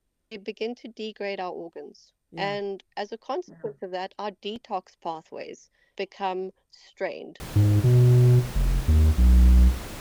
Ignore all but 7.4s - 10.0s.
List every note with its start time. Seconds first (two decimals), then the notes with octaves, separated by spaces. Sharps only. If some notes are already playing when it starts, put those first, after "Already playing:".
7.56 G#2
7.84 B2
8.55 F1
8.88 D#2
9.18 B1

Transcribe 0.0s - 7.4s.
they begin to degrade our organs. Yeah. And as a consequence of that, our detox pathways become strained.